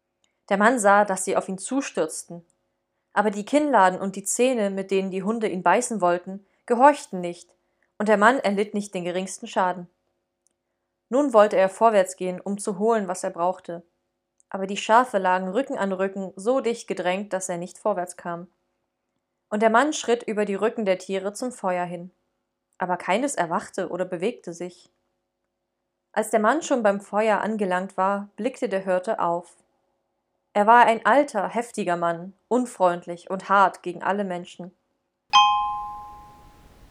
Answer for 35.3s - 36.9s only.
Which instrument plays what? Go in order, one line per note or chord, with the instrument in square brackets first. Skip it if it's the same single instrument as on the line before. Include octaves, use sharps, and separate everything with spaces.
[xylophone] G#5 C6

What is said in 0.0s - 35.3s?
Der Mann sah, dass sie auf ihn zustürzten. Aber die Kinnladen und die Zähne, mit denen die Hunde ihn beißen wollten, gehorchten nicht, und der Mann erlitt nicht den geringsten Schaden. Nun wollte er vorwärts gehen, um zu holen, was er brauchte. Aber die Schafe lagen Rücken an Rücken so dicht gedrängt, dass er nicht vorwärts kam. Und der Mann schritt über die Rücken der Tiere zum Feuer hin. Aber keines erwachte oder bewegte sich. Als der Mann schon beim Feuer angelangt war, blickte der Hirte auf. Er war ein alter, heftiger Mann, unfreundlich und hart gegen alle Menschen.